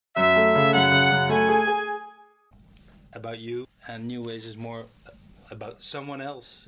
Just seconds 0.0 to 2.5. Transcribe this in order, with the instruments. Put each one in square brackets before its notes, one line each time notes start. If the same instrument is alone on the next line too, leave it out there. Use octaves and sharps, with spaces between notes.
[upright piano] F#2 [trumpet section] E5
[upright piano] A3
C#3
[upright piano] F#2 [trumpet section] F#5
[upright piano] C#3
F#2
[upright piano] A3 [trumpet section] G#5
[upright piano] G#4
G#4